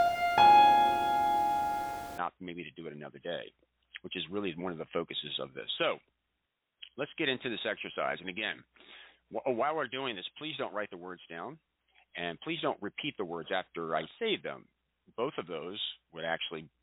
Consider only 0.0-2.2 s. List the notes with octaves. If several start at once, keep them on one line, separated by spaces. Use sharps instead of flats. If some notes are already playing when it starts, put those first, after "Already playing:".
Already playing: F5
G#5